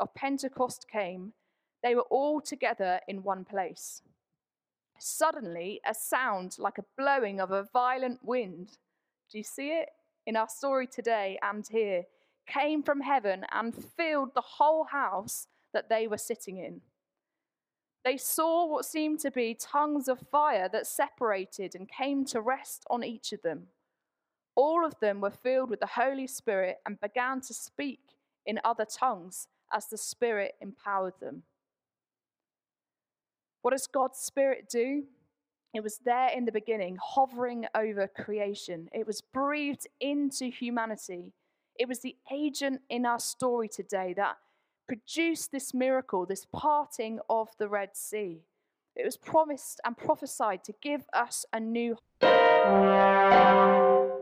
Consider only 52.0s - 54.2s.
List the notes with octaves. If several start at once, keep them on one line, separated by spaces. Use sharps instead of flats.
D#4 A#4 C5 D#5 F5 B5
G3
G4 C5 F#5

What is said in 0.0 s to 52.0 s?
of Pentecost came, they were all together in one place. Suddenly, a sound like a blowing of a violent wind. Do you see it? In our story today and here, came from heaven and filled the whole house that they were sitting in. They saw what seemed to be tongues of fire that separated and came to rest on each of them. All of them were filled with the Holy Spirit and began to speak in other tongues as the Spirit empowered them. What does God's Spirit do? It was there in the beginning, hovering over creation. It was breathed into humanity it was the agent in our story today that produced this miracle, this parting of the Red Sea. It was promised and prophesied to give us a new